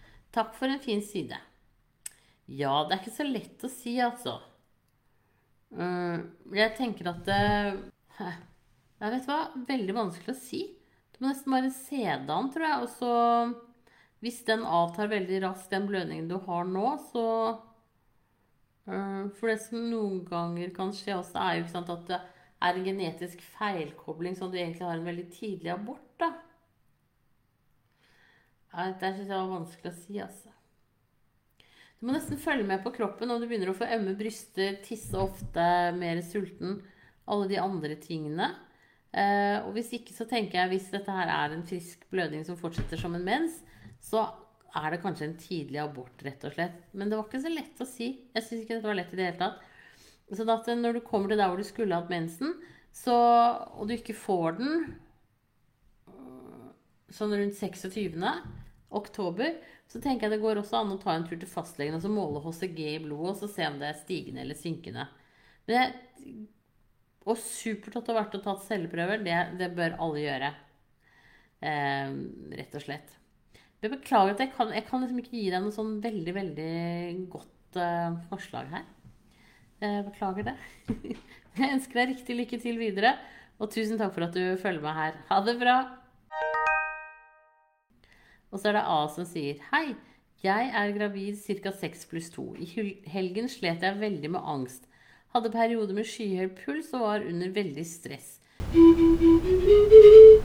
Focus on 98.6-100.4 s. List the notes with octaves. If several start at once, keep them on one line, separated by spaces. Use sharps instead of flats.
E4
E4
E4
F#4
F#4
G#4
A4
G#4
A4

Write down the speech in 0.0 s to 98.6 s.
Takk for en fin side. Ja, det er ikke så lett å si, altså. Mm, jeg tenker at det Jeg vet hva, veldig vanskelig å si. Du må nesten bare se det an, tror jeg. Og så Hvis den avtar veldig raskt, den blødningen du har nå, så mm, For det som noen ganger kan skje også, er jo ikke sant at det er en genetisk feilkobling, sånn at du egentlig har en veldig tidlig abort, da. Det syns jeg var vanskelig å si, altså. Du må nesten følge med på kroppen om du begynner å få ømme bryster, tisse ofte, mer sulten, alle de andre tingene. Eh, og hvis ikke, så tenker jeg hvis dette her er en frisk blødning som fortsetter som en mens, så er det kanskje en tidlig abort, rett og slett. Men det var ikke så lett å si. Jeg syns ikke dette var lett i det hele tatt. Så at når du kommer til der hvor du skulle hatt mensen, så, og du ikke får den øh, sånn rundt 26. oktober, så tenker jeg det går også an å ta en tur til fastlegen og så måle HCG i blodet og så se om det er stigende eller synkende. Det, og supert at det har vært og tatt celleprøver. Det, det bør alle gjøre. Eh, rett og slett. Jeg beklager at jeg kan, jeg kan liksom ikke gi deg noe sånn veldig, veldig godt eh, forslag her. Jeg beklager det. Jeg ønsker deg riktig lykke til videre, og tusen takk for at du følger meg her. Ha det bra! Og så er det A som sier Hei, jeg er gravid ca. 6 pluss 2. I helgen slet jeg veldig med angst. Hadde perioder med skyhøy puls og var under veldig stress.